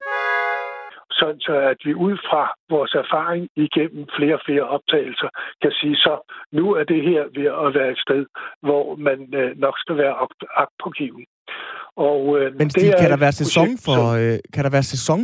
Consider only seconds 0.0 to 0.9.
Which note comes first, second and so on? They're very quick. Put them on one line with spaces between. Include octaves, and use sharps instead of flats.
C#5 G#4 B4 F5